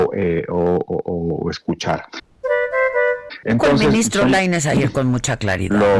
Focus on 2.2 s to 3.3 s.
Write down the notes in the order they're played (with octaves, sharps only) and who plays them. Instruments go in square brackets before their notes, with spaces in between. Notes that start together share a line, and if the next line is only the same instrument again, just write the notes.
[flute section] C5
B4 D5
C5 E5
B4 D5